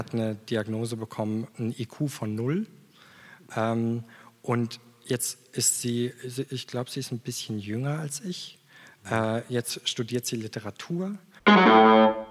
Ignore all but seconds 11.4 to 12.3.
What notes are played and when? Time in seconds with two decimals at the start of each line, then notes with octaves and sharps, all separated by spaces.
11.48 G#3
11.57 F#3
11.66 A2